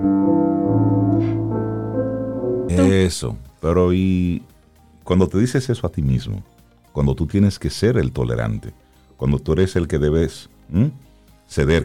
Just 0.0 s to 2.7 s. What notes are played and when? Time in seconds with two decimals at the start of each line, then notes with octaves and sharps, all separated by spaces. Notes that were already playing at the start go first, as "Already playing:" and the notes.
Already playing: G2 A3
0.22 E3
0.65 A1
1.08 E4
1.51 A3
1.94 C4
2.37 B2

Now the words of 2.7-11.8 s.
tú. Eso, pero y cuando te dices eso a ti mismo, cuando tú tienes que ser el tolerante, cuando tú eres el que debes ceder,